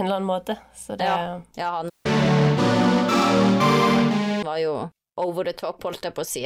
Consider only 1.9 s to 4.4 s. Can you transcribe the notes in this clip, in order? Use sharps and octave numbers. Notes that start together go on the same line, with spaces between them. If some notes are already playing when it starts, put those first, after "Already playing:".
D#2 D3 F#3 A3
A#2 F#3 B3 D4
A#2 G3 A#3 C#4 D6 E6
D#2 D3 G3 A#3 C6 D6
G#3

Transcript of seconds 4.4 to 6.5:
var jo over the top, holdt jeg på å si.